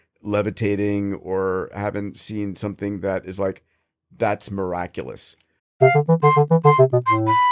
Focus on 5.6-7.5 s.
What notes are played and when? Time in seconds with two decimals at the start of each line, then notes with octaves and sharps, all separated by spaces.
5.81 C3 F5
5.95 D3
6.08 E3
6.23 D3 C6
6.36 D3
6.51 E3
6.65 D3 C6
6.79 C3
6.92 B2
7.06 A2 C6
7.27 B5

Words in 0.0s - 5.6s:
levitating or haven't seen something that is like that's miraculous.